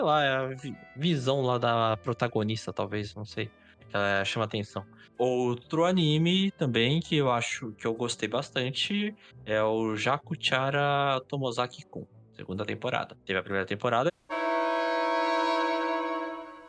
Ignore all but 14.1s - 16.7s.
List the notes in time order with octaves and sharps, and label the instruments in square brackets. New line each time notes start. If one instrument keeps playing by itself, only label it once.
[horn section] D#4 E4 B4 C#5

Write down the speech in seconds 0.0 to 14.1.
lá, é a vi- visão lá da protagonista, talvez, não sei. Ela chama atenção. Outro anime também que eu acho que eu gostei bastante é o Jakuchara Tomozaki-kun, segunda temporada. Teve a primeira temporada,